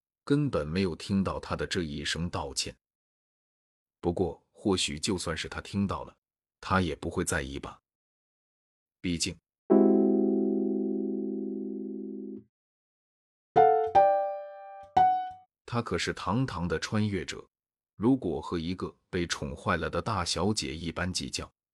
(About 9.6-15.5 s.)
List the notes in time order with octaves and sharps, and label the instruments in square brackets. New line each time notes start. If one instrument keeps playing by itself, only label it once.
[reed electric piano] G#3 C4 E4 F#4 G4
[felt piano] A4 F5 F#5
D5 G5
F#5